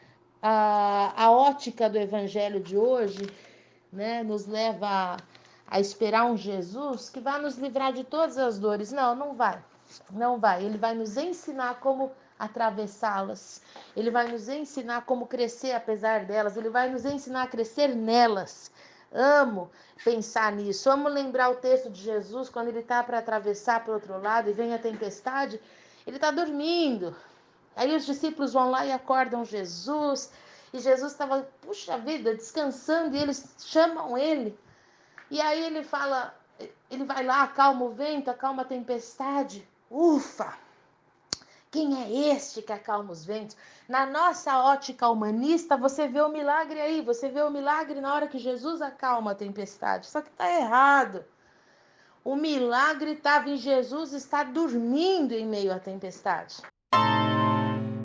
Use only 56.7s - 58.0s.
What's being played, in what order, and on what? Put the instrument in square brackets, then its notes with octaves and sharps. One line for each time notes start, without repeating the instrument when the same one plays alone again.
[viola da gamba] A2 C3 [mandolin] D#4 A4 [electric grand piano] C6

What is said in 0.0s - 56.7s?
a, a ótica do evangelho de hoje né, nos leva a, a esperar um Jesus que vai nos livrar de todas as dores. Não, não vai. Não vai. Ele vai nos ensinar como atravessá-las. Ele vai nos ensinar como crescer apesar delas. Ele vai nos ensinar a crescer nelas. Amo pensar nisso. Amo lembrar o texto de Jesus quando ele está para atravessar para o outro lado e vem a tempestade. Ele está dormindo. Aí os discípulos vão lá e acordam Jesus. E Jesus estava, puxa vida, descansando. E eles chamam ele. E aí ele fala, ele vai lá, acalma o vento, acalma a tempestade. Ufa! Quem é este que acalma os ventos? Na nossa ótica humanista, você vê o milagre aí, você vê o milagre na hora que Jesus acalma a tempestade. Só que está errado. O milagre estava em Jesus estar dormindo em meio à tempestade.